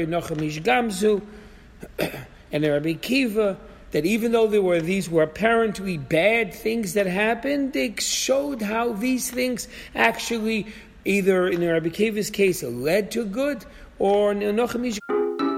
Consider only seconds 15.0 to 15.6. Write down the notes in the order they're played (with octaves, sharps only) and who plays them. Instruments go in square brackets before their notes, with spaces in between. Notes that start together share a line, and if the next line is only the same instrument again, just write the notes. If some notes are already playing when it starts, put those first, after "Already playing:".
Already playing: [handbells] F6
C4 F4 G#4
C#4 E4 G4 E6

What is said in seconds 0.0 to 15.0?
Nachum Ish Gamzu and the Rabbi Akiva that even though there were these were apparently bad things that happened, they showed how these things actually either in Rabbi Akiva's case led to good, or in Nachum Ish